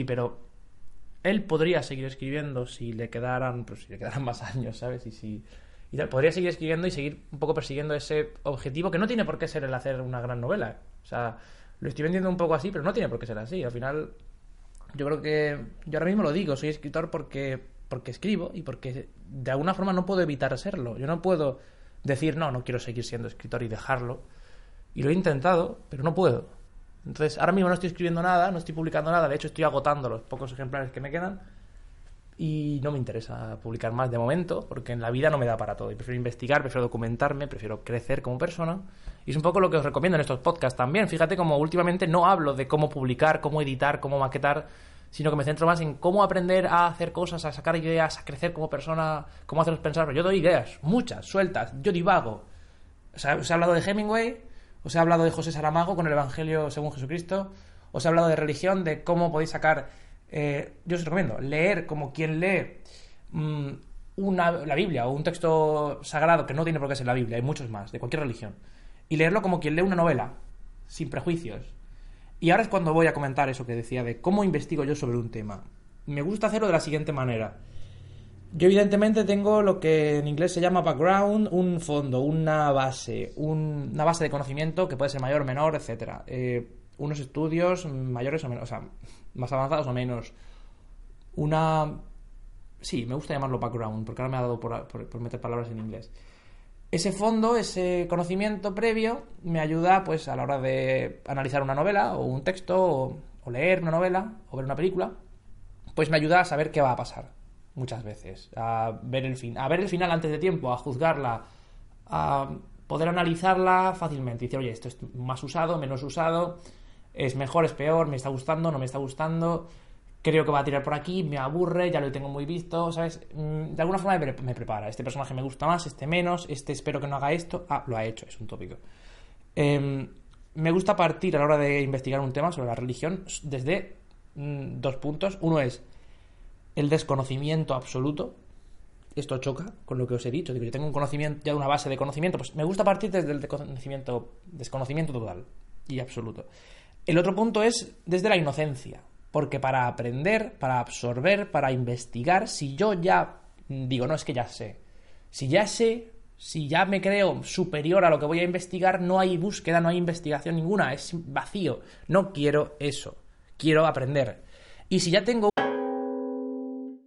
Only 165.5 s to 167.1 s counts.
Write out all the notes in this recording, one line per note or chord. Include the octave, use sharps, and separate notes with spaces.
C4 G#4 A#4 B4 C#5 G5